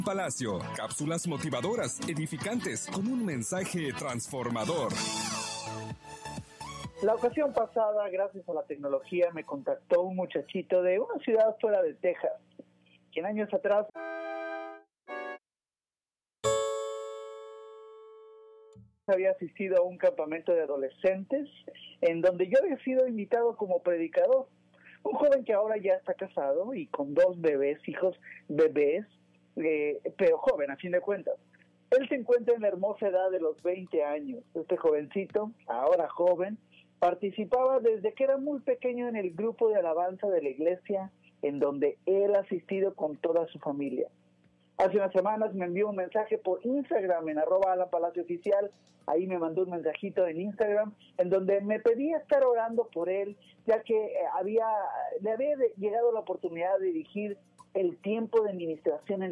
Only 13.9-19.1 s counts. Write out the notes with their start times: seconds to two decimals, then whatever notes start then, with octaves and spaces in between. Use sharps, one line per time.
13.96 E4 G#4 G5
15.09 B3 D4 F#4 G4 C#5
16.44 A4 C#5